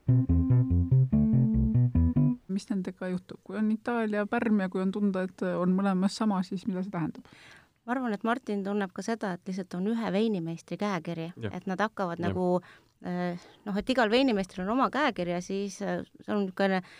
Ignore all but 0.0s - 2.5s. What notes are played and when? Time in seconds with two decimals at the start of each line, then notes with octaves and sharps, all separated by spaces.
0.08 B2 C4
0.29 E2 C4
0.50 B2
0.70 F2
0.91 C3
1.12 D2 A3
1.33 C3
1.54 C2
1.74 B2
1.95 E2 B3
2.16 D3 B3